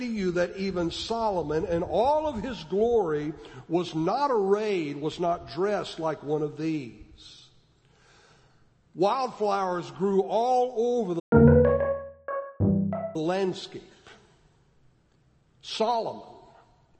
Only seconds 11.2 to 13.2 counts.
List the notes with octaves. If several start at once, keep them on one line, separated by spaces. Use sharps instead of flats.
E2 D3 A#3 A#4
B4
C#5
C#5
C#5
G2 E3 G3
E5